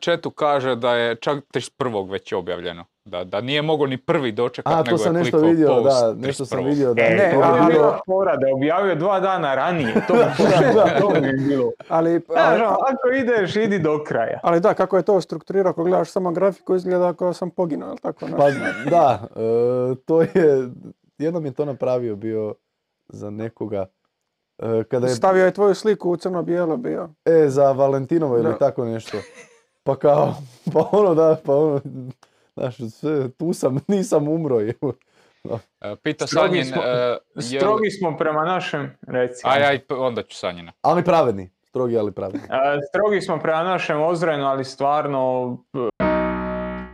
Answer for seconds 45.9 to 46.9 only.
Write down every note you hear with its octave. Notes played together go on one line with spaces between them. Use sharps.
B1 D#4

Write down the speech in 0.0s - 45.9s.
chatu kaže da je čak 31. već je objavljeno. Da, da nije mogao ni prvi dočekati, A, nego to sam je nešto vidio, post da, nešto sam 31.. vidio da E, je Ne, to ali- bi bilo- fora da je objavio dva dana ranije. To bi, to bi bilo. Ali, ali, ako ideš, idi do kraja. ali da, kako je to strukturirao, ako gledaš samo grafiku, izgleda kao sam poginuo, jel tako? Pa da, e, to je, jednom je to napravio bio za nekoga, kada je, Stavio je tvoju sliku u crno-bijelo bio. e, za Valentinovo ili Da. tako nešto. Pa kao, pa ono da, pa ono, znaš, sve, tu sam, nisam umro. evo. E, Pita Strogi Sanjin, smo- e, je li- Strogi smo prema našem, reci. Aj, aj, onda ću Sanjina. Ali pravedni, strogi ali pravedni. E, Strogi smo prema našem Ozrenu, ali stvarno,